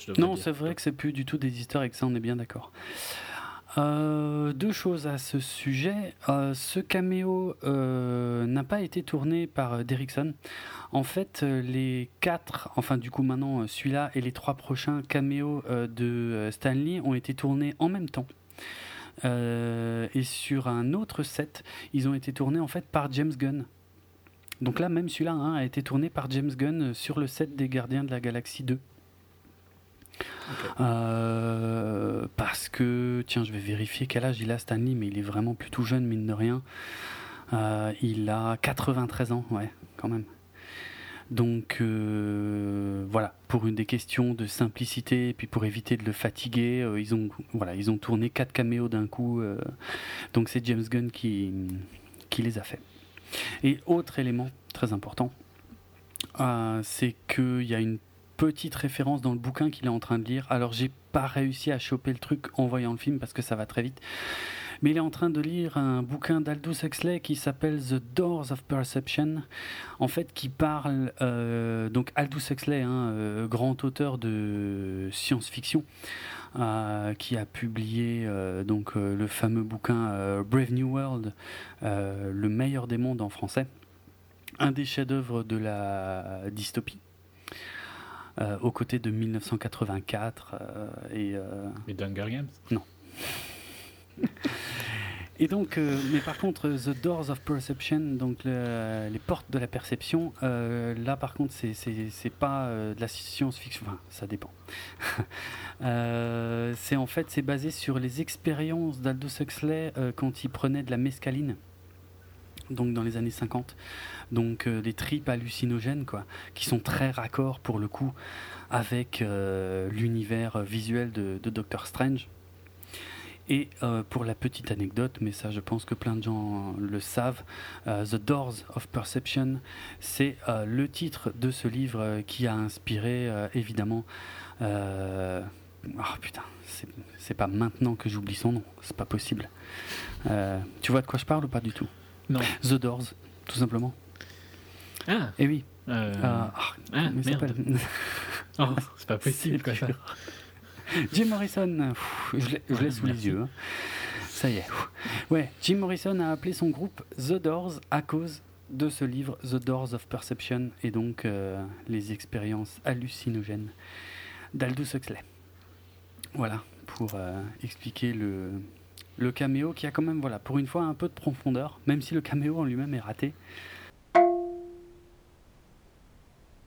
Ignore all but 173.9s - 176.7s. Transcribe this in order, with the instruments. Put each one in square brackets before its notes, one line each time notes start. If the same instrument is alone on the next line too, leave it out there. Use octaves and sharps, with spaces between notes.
[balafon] F4 E5 F5